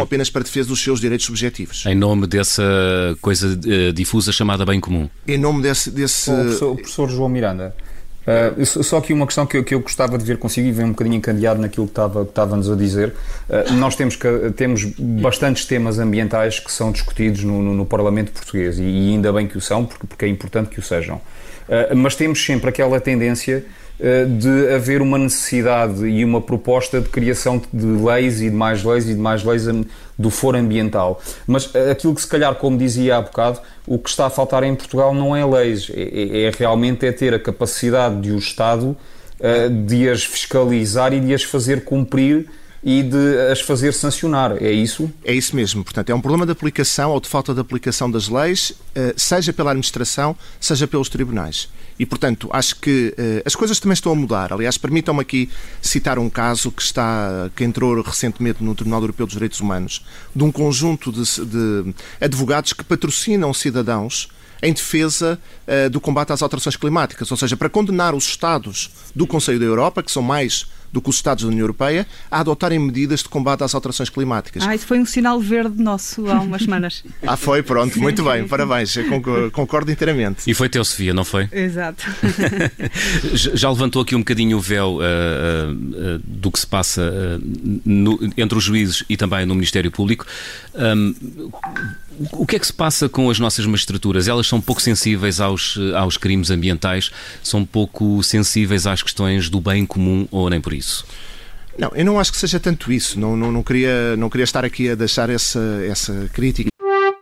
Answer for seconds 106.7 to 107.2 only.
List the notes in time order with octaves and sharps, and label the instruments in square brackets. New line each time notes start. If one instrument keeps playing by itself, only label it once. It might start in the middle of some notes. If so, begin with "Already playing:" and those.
[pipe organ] G4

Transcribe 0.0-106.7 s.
apenas para defesa dos seus direitos subjetivos. Em nome dessa coisa uh, difusa chamada bem comum. Em nome desse. desse... O, professor, o professor João Miranda. Uh, só aqui uma questão que eu, que eu gostava de ver consigo e vem um bocadinho encandeado naquilo que, estava, que estava-nos a dizer. Uh, nós temos, que, temos bastantes temas ambientais que são discutidos no, no, no Parlamento português e, e, ainda bem que o são, porque, porque é importante que o sejam. Uh, mas temos sempre aquela tendência de haver uma necessidade e uma proposta de criação de leis e de mais leis e de mais leis do foro ambiental. Mas aquilo que se calhar, como dizia há bocado, o que está a faltar em Portugal não é leis, é, é, é realmente é ter a capacidade de o Estado uh, de as fiscalizar e de as fazer cumprir e de as fazer sancionar. É isso? É isso mesmo. Portanto, é um problema de aplicação ou de falta de aplicação das leis, eh, seja pela administração, seja pelos tribunais. E, portanto, acho que uh, as coisas também estão a mudar. Aliás, permitam-me aqui citar um caso que está que entrou recentemente no Tribunal Europeu dos Direitos Humanos, de um conjunto de, de advogados que patrocinam cidadãos em defesa uh, do combate às alterações climáticas, ou seja, para condenar os Estados do Conselho da Europa, que são mais do que os Estados da União Europeia a adotarem medidas de combate às alterações climáticas. Ah, isso foi um sinal verde nosso há umas semanas. ah, foi? Pronto, muito bem, parabéns, concordo inteiramente. E foi teu, Sofia, não foi? Exato. Já levantou aqui um bocadinho o véu uh, uh, do que se passa uh, no, entre os juízes e também no Ministério Público. Um, o que é que se passa com as nossas magistraturas? Elas são pouco sensíveis aos, aos crimes ambientais, são pouco sensíveis às questões do bem comum ou nem por isso? isso. Não, eu não acho que seja tanto isso. Não, não, não, queria, não queria estar aqui a deixar essa, essa crítica.